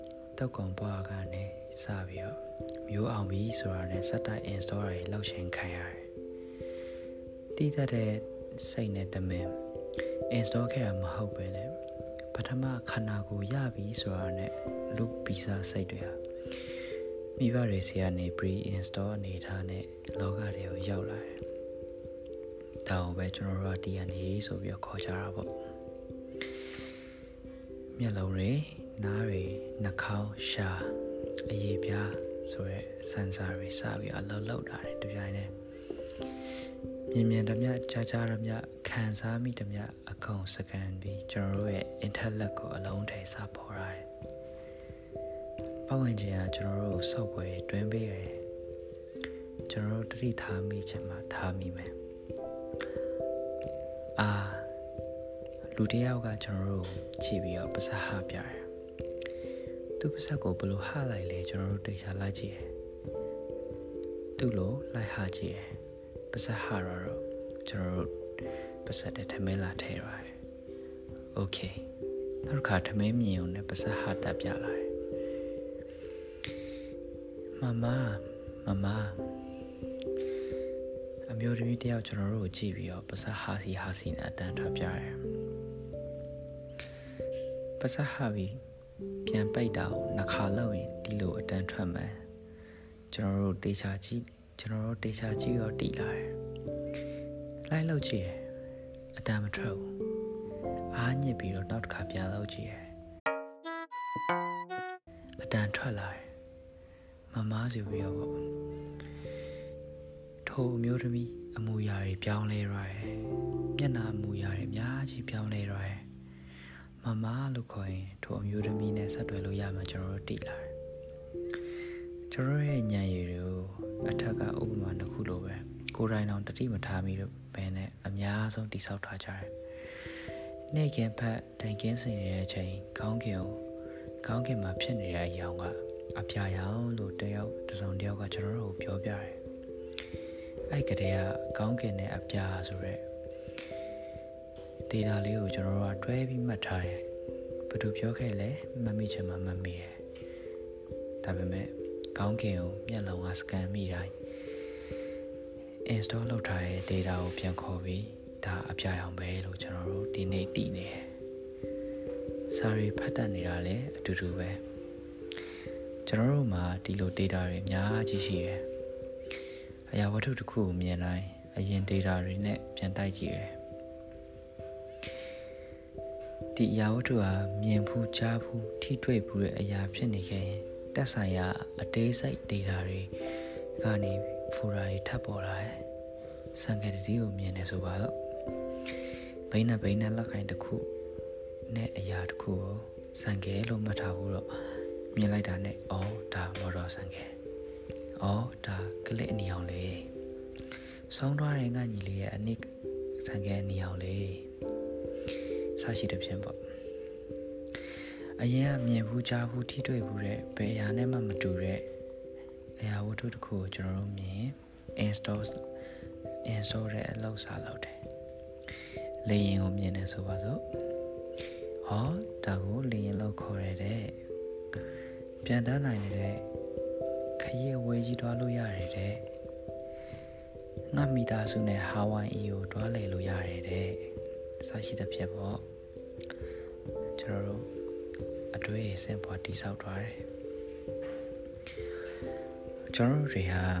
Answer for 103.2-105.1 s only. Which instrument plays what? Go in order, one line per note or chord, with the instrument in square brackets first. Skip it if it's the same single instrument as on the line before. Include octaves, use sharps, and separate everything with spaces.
[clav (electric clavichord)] C#4 A#4 D#5
[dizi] E4
B5
[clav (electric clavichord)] F3 F#5
[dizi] F#4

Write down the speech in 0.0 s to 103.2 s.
တောက်ကောင်ပွားကနေစပြီးတော့ မျိုးအောင်ပြီဆိုတာနဲ့စက်တိုက် install တွေလောက်ရှင်ခံရတယ် တီးတတ်တဲ့စိတ်နဲ့တမင် install ခဲ့တာမဟုတ်ပဲね ပထမခန္ဓာကိုယ်ရပြီဆိုတာနဲ့လူပီစာစိတ်တွေဟာ မိဘတွေစီကနေ pre install အနေထားနဲ့ လောကတွေကိုရောက်လာတယ်။ ဒါကိုပဲကျွန်တော်တို့က DNA ဆိုပြီးတော့ခေါ်ကြတာပေါ့။ မျက်လုံးတွေနားတွေနှာခေါင်းရှာအရေးပြားဆိုရဲစင်ဆာတွေစပြီးအလုပ်လုပ်တာတယ်တပြိုင်တည်းမြင်မြင်တမျှကြားကြားတမျှ ခံစားမိတမျှအကုန်စကန်ပြီးကျွန်တော်တို့ရဲ့ intellect ကိုအလုံးထဲစပေါ်ရတယ် ပတ်ဝန်းကျင်ကကျွန်တော်တို့စောက်ပွဲတွင်းပေးတယ်ကျွန်တော်တို့တတိထားမိချင်မှထားမိမယ်အာလူတယောက်ကကျွန်တော်တို့ကြည့်ပြီးတော့ပစဟပြတယ်သူပစက်ကိုဘယ်လိုဟလိုက်လဲကျွန်တော်တို့တေချာလိုက်ကြည့်တယ်သူ့လိုလိုက်ဟကြည့်တယ်ပစဟတော့ကျွန်တော်တို့ပစက်တဲ့ထမင်းလာထဲရတယ်โอเคနောက်တစ်ခါထမင်းမြင်ုံနဲ့ပစဟတက်ပြလာတယ်မမမမအမျိုးသမီးတယောက်ကျွန်တော်တို့ကိုကြည့်ပြီးတော့ပစဟာစီဟာစီနဲ့အတန်းထွက်ပြတယ်ပစဟာပြီးပြန်ပိတ်တာကိုနှခါလောက်ရင်ဒီလိုအတန်းထွက်မယ်ကျွန်တော်တို့တေချာကြည့်ကျွန်တော်တို့တေချာကြည့်တော့တီလာတယ်လိုက်လောက်ကြည့်တယ်အတန်းမထွက်ဘူးအားညစ်ပြီးတော့နောက်တစ်ခါပြန်လောက်ကြည့်တယ်